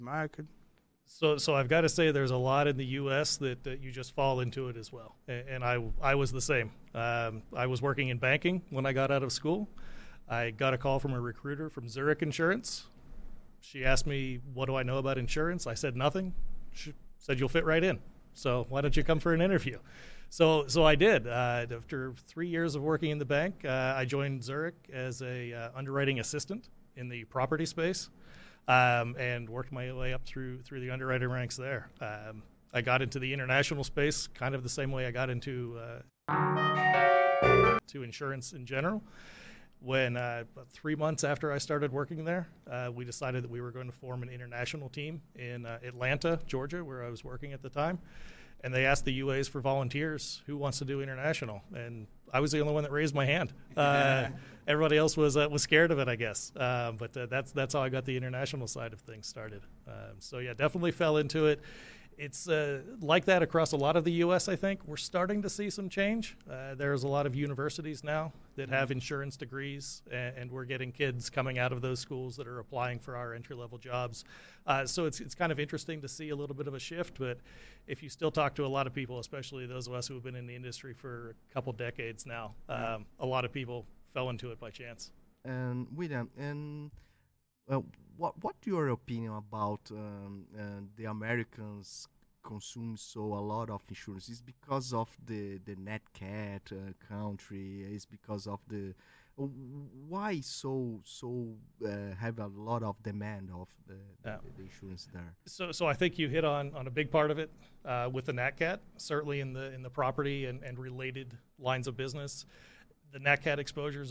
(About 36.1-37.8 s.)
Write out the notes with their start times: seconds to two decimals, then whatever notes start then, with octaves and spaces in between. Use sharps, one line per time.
36.29 D3 D#3 F#3
36.56 D#5
36.76 F#5 A#5
36.94 F#4 G4 C#5 F5
37.42 B1 D4 G4 D6
37.64 A3 A#4 G5